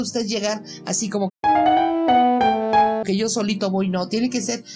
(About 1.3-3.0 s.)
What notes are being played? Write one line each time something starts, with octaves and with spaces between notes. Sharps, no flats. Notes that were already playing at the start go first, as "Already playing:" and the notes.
D#4 G#5
F5
F#5
E4 G5
B3 F#5
A3 G5
G#5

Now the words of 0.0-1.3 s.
usted llegar así como